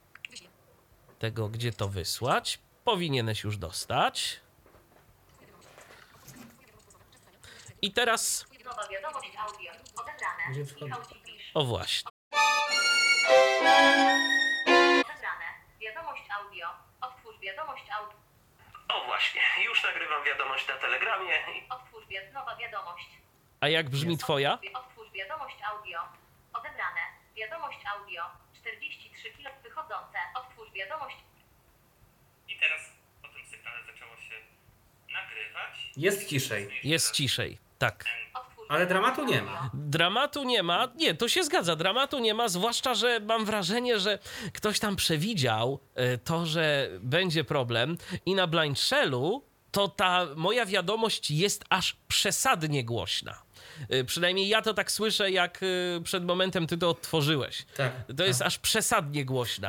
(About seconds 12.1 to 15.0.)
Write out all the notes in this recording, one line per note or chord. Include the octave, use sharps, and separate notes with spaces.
D5 A5 D#6
F6 C#7
G4 C5 E5
C#4 E4 G5 G#6
A#6
C#4 F4 B4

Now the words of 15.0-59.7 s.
Odebrane. Wiadomość audio. Otwórz wiadomość audio. O właśnie, już nagrywam wiadomość na Telegramie. Otwórz nowa wiadomość. A jak brzmi Twoja? Otwórz wiadomość audio. Odebrane. Wiadomość audio. 43 kilo wychodzące. Otwórz wiadomość. I teraz po tym sygnale zaczęło się nagrywać. Jest ciszej. Jest ciszej. Tak. Ale dramatu nie ma. Dramatu nie ma. Nie, to się zgadza. Dramatu nie ma, zwłaszcza, że mam wrażenie, że ktoś tam przewidział e, to, że będzie problem i na Blind Shellu to ta moja wiadomość jest aż przesadnie głośna. E, Przynajmniej ja to tak słyszę, jak e, przed momentem ty to odtworzyłeś. Tak. To jest aż przesadnie głośna.